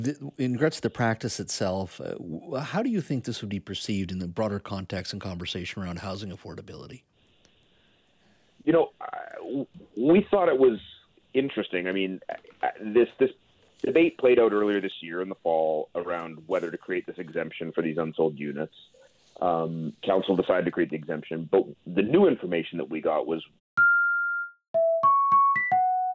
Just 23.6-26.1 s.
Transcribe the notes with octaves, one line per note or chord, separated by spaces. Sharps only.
F6
E5
C#6
C#6
B6
F#5